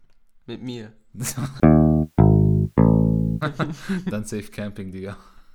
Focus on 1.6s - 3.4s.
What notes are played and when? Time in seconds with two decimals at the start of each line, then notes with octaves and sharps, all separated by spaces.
1.63 D#2
2.18 G#1
2.78 A1